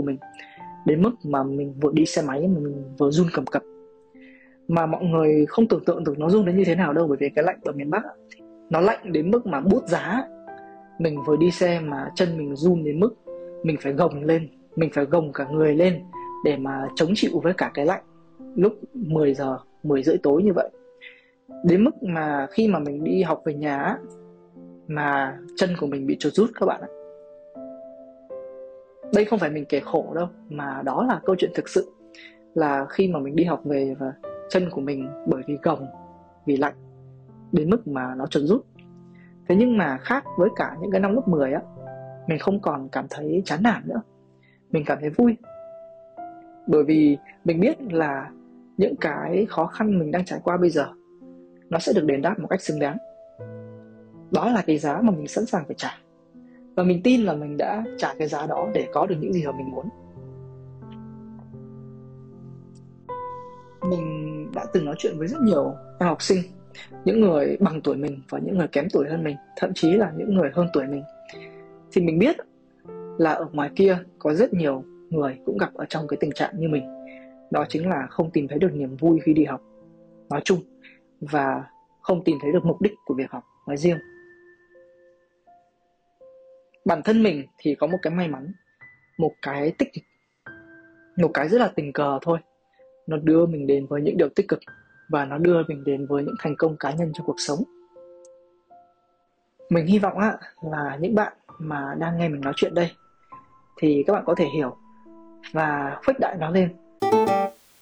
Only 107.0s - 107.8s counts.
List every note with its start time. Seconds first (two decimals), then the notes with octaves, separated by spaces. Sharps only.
107.02 G4
107.12 A3 A4
107.27 G3 G4